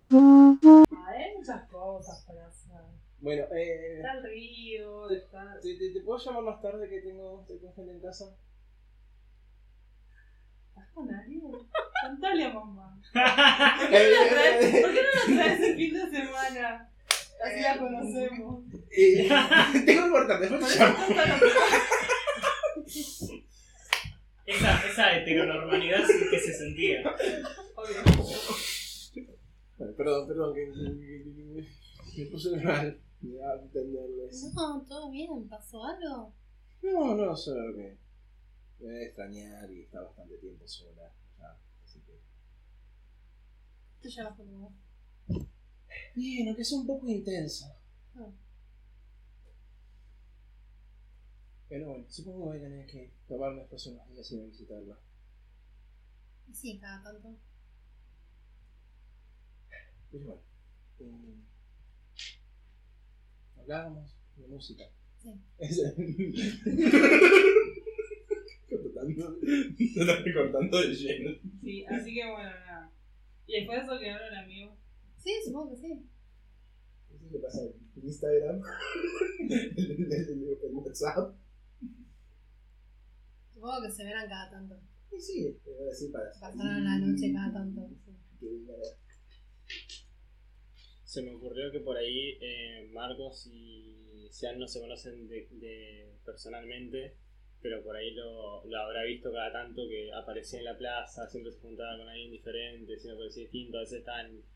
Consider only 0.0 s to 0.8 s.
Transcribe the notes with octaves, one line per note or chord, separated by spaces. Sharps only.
C4
C#4
D#4